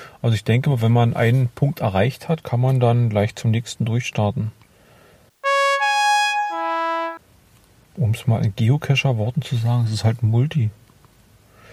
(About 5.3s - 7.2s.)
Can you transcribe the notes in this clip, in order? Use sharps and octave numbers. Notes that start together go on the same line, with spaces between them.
C#5
G#5
E4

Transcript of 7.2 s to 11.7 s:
Um es mal in Geocacher-Worten zu sagen, es ist halt ein Multi.